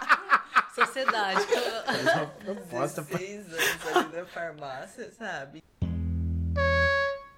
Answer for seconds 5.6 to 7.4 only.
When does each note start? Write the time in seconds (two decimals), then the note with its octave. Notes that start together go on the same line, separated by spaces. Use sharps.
5.82 E2 G#3
6.57 C#5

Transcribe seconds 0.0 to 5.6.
Sociedade. Proposta pra... 16 anos ali na farmácia, sabe?